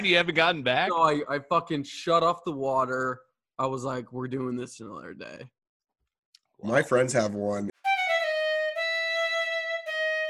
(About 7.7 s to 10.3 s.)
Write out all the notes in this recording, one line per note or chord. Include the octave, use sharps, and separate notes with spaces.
G5
F#5
E5
E5
D#5
E5
D#5